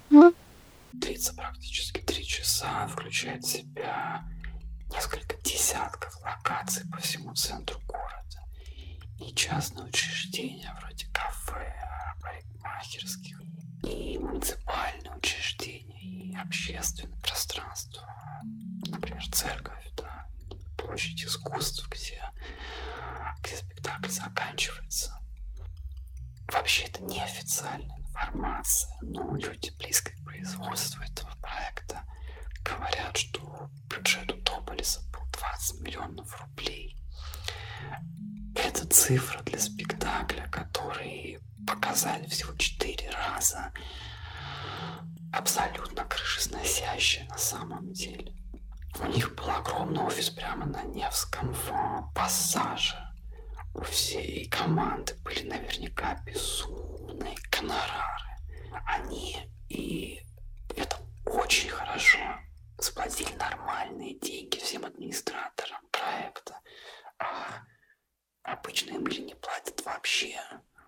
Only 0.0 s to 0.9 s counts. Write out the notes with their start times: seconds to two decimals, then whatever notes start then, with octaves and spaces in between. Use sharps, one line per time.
0.11 D4
0.21 F4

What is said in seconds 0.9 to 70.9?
Длится практически три часа, включает в себя несколько десятков локаций по всему центру города. И частные учреждения вроде кафе, парикмахерских, и муниципальные учреждения, и общественное пространство. Например, церковь, да, площадь искусств, где, где спектакль заканчивается. Вообще это неофициальная информация, но люди близко к производству этого проекта говорят, что бюджет у Тополиса был 20 миллионов рублей. Это цифра для спектакля, который показали всего 4 раза. Абсолютно крышесносящая на самом деле. У них был огромный офис прямо на Невском в пассаже. У всей команды были наверняка безумные гонорары. Они и это очень хорошо заплатили нормальные деньги всем администраторам проекта. А обычно им или не платят вообще,